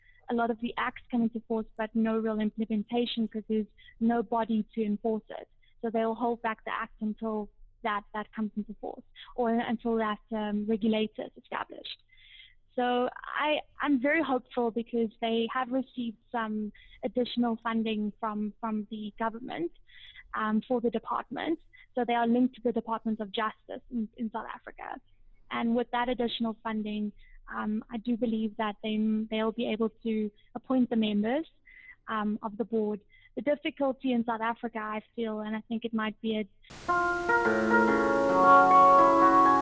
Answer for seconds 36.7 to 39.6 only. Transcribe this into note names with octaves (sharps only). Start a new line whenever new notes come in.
F4
A#4
A2
A#4
C#3
F#3
C#4
C#6
E4
F#4
G#5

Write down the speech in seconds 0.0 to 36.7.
a lot of the acts come into force, but no real implementation because there's no body to enforce it. So they'll hold back the act until that that comes into force or until that um, regulator is established. So I, I'm very hopeful because they have received some additional funding from, from the government um, for the department. So they are linked to the Department of Justice in, in South Africa. And with that additional funding, um, I do believe that they, they'll be able to appoint the members um, of the board. The difficulty in South Africa, I feel, and I think it might be a,